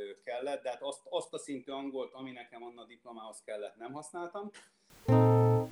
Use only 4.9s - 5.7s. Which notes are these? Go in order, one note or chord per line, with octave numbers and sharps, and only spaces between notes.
A#2 C4 D#4 A4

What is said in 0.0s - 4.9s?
kellett, de hát azt, azt a szintű angolt, ami nekem annak diplomához kellett, nem használtam.